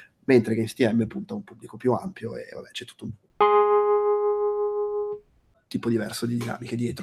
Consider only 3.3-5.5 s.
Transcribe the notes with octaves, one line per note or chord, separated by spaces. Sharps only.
G#4 C6